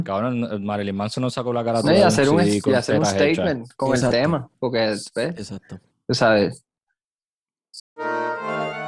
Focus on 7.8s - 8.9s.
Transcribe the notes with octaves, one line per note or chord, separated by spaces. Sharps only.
A#2 A3 D#4 A#4
D#2 D#3 A3 C5
F5
F5
D#3 A3 F#5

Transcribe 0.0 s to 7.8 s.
Cabrón, Marilyn Manson no sacó la cara No, y hacer un, y hacer un statement. con Exacto. el tema, porque ¿ves? Exacto. tú sabes.